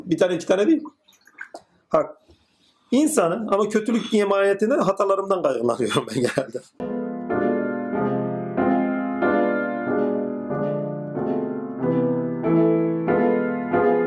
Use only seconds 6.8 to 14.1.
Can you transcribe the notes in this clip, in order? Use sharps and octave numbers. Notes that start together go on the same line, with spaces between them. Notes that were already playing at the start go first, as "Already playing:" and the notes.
Already playing: F3 G#3 B3 F4 A4
B2 G#3 D4 F4 A4
C3 F3 G#3
G#3 C4 F4 G#4
G#3 B3 D4 F4
B2 G#3 D4 G#4
D3 F3 G#3 D4
B2 A3 C4 F4 G#4
C3 E3 B3
E3 A3 E4 A4
G#3 B3 F4 A4
F3 B3 F4 G#4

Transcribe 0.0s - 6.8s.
Bir tane iki tane değil. Hak. İnsanın ama kötülük emanetinden hatalarımdan kaygılanıyorum ben genelde.